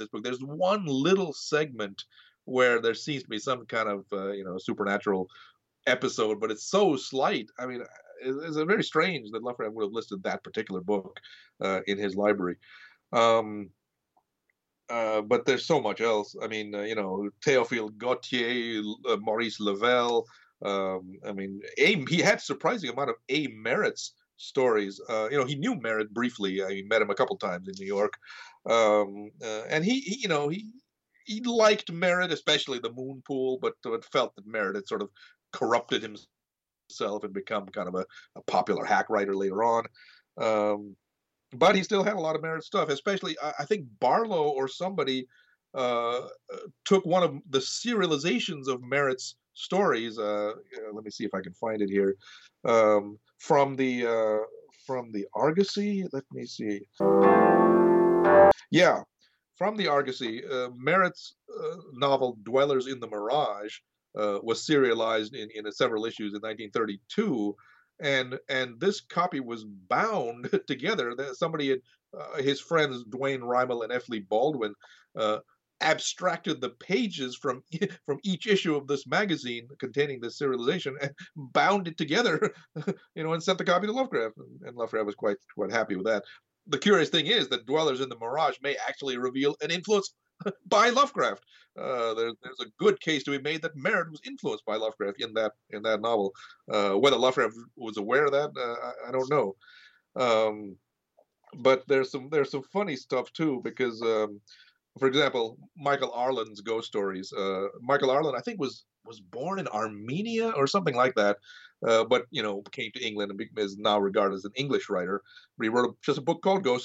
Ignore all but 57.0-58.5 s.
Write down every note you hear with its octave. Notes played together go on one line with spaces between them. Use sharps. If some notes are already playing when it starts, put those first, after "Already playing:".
Already playing: G2 E3 G3 B3
C3 F3 A3
F#2 D3 G3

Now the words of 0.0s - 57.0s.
this book. There's one little segment where there seems to be some kind of uh, you know supernatural episode, but it's so slight. I mean, it's, it's very strange that Lovecraft would have listed that particular book uh, in his library. Um, uh, but there's so much else. I mean, uh, you know, Théophile Gautier, uh, Maurice Level. Um, I mean, A, he had surprising amount of A. Merritt's stories. Uh, you know, he knew Merritt briefly. I met him a couple times in New York, um, uh, and he, he, you know, he he liked Merritt, especially the Moon Pool, but, but felt that Merritt had sort of corrupted himself and become kind of a, a popular hack writer later on. Um, but he still had a lot of Merritt stuff. Especially, I think Barlow or somebody uh, took one of the serializations of Merritt's stories. Uh, let me see if I can find it here. Um, from the uh, from the Argosy. Let me see.